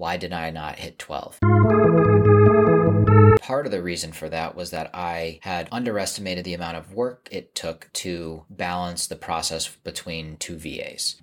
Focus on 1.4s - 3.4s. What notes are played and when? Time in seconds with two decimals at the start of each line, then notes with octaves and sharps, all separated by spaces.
1.42 G#2 F4
1.63 A3
1.70 G#4
1.84 E3
1.98 G#4
2.05 G#2
2.25 G#2 G#4
2.46 A3
2.67 E3
2.87 G#2
3.07 G#2 A4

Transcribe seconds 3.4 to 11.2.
Part of the reason for that was that I had underestimated the amount of work it took to balance the process between two VAs.